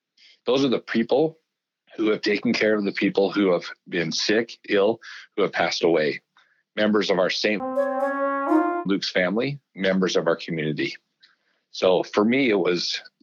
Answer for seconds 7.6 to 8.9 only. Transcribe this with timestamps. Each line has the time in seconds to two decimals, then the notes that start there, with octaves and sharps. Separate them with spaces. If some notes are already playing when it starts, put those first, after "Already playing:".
Already playing: C4
7.76 C#5
8.00 C#4 C#5
8.47 D#4 F4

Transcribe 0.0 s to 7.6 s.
Those are the people who have taken care of the people who have been sick, ill, who have passed away, members of our St.